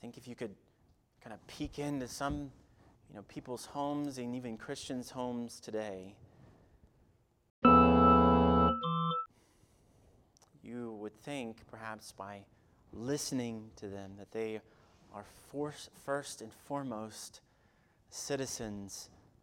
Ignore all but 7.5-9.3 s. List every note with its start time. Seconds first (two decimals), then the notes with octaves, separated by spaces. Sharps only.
7.65 D#2 A2 C#3 F3 B3 B5 E6
8.83 E3 C6 D6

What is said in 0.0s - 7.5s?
think if you could kind of peek into some you know, people's homes and even Christians' homes today,